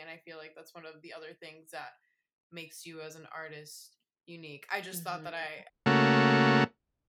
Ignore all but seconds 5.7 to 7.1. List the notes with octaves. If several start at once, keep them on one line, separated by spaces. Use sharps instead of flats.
C#3 A3 A#3 F#4